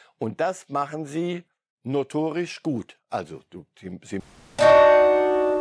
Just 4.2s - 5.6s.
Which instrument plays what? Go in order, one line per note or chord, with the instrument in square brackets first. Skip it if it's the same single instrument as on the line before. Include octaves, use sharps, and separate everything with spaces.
[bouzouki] D4 D#4 F#4